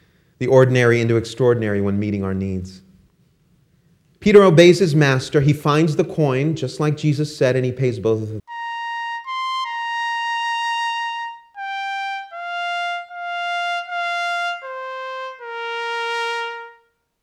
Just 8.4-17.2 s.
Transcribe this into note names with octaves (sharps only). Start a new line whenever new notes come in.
A#5
C6
A#5
G5
F5
F5
F5
C5
A#4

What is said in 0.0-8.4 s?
the ordinary into extraordinary when meeting our needs. Peter obeys his master. He finds the coin, just like Jesus said, and he pays both